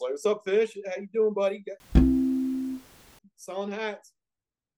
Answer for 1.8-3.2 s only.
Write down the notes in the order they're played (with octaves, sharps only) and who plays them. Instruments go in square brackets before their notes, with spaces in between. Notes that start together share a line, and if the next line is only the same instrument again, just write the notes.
[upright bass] C4 E4